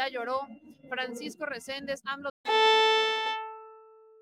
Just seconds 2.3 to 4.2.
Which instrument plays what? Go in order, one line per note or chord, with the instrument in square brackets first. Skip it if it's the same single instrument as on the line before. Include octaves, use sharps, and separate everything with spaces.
[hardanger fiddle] A4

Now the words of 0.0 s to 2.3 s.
ya lloró. Francisco Reséndez, AMLO,